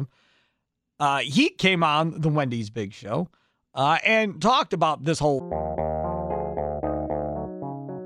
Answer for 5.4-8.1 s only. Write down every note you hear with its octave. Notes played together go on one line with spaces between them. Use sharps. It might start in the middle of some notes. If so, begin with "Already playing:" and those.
Already playing: F3 G4
D#2
D#2
F3
D2 G#4
D2
D2 D#4
D2
F#3
C#3
F#3